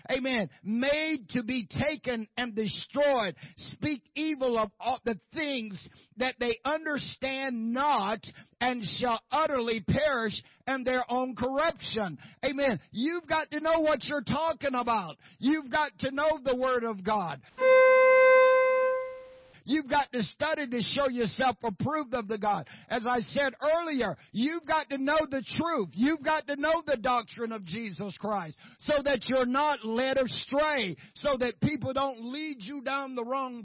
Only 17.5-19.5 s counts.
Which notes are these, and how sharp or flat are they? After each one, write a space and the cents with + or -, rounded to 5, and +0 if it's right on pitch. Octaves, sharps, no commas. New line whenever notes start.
C5 -20